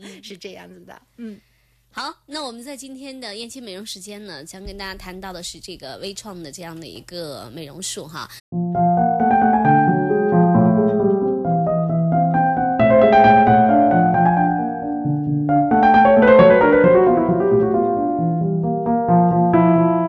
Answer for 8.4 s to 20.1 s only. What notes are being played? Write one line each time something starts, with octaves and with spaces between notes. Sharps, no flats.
F3
F3 F5
A#3 F#5
A3 F#5
G5
A3 F#5
G#5
D3 G5
F#3
G#3
F3
A2
G#3
G3
C4
E3 F5
E3 D#5
E3 E5
C4 F5
C4 G5
C4 F#5
A2 E5
C5
G#3 E5
G5
A2 G5
A2 F#5
D4 F5
F3 F#5
F3 G5
G#5
D4 G5
F#5
A#3
D4
D3
D3
D4 F5
A3 F#5
G5
A3 G5
C#5
A3
B4
C5
F#3 C#5
B4
D4 A#4
B4
F#3 C5
F#4
B3 F4
E4
F#3 F4
G4
A2 G4
F#4
B3 F4
D4
E3
G3
A#3
A#3
F3
F3
F3 E4
F3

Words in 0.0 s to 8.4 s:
是这样子的，嗯。好，那我们在今天的燕青美容时间呢，将跟大家谈到的是这个微创的这样的一个美容术哈。